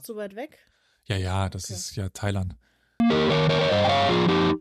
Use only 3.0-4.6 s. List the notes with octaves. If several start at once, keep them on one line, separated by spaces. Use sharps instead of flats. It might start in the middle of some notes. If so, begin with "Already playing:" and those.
Already playing: A#3
G4 A#4
D#3 A#4 C#5
A#4 C#5
C#5
G2 C5 D#5
G5
C#5 F5
F3 F4 G#4
D#4 G4